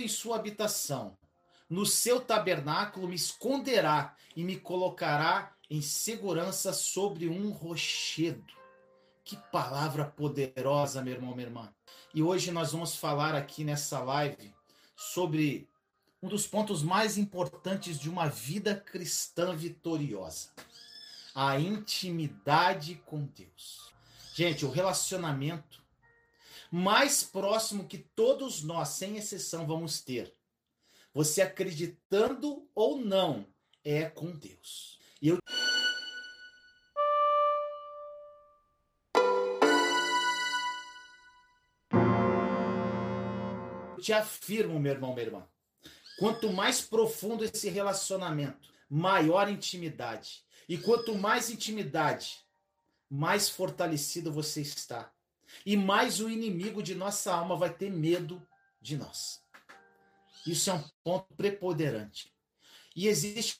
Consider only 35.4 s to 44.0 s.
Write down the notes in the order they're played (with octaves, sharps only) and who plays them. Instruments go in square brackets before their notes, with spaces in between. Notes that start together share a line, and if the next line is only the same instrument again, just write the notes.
[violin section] F#6
[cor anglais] D5
[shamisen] G3 B4
[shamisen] F3 D4 A4 [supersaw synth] B5 F#6
[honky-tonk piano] B1 F2 A#2 [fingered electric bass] G3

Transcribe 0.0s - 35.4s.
em sua habitação. No seu tabernáculo me esconderá e me colocará em segurança sobre um rochedo. Que palavra poderosa, meu irmão, minha irmã. E hoje nós vamos falar aqui nessa live sobre um dos pontos mais importantes de uma vida cristã vitoriosa: a intimidade com Deus. Gente, o relacionamento mais próximo que todos nós, sem exceção, vamos ter. Você acreditando ou não, é com Deus. E eu